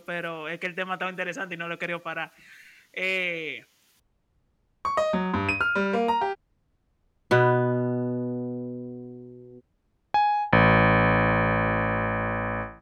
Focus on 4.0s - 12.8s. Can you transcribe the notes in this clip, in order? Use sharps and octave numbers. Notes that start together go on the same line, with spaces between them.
C#6
D#5
F#3
G2
D#7
F6
G3
A#3
A#5
G4
B2 B3
G#5
A1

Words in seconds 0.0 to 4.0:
pero es que el tema estaba interesante y no lo he querido parar. Eh,